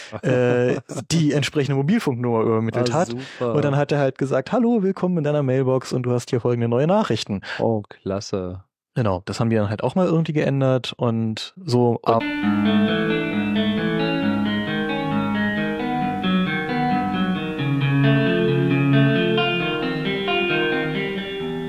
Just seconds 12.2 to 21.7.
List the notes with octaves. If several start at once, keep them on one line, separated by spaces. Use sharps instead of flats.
D4
G#2
A3
E3
D4
G#2
A3
E3
C#4
G#2
G#3
D#3
C#4
G#2
G#3
D#3
B3
G2
F#3
D#3
B3
G2
F#3
D#3
C#3
C#3
A3
F3
C#3
C#3
A3
F3
F4
D#3
C4
G3
F4
D#3
C4
G3
G3
E2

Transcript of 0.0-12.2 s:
äh, die entsprechende Mobilfunknummer übermittelt Ah, hat. super. Und dann hat er halt gesagt, hallo, willkommen in deiner Mailbox und du hast hier folgende neue Nachrichten. Oh, klasse. Genau, das haben die dann halt auch mal irgendwie geändert und so. Und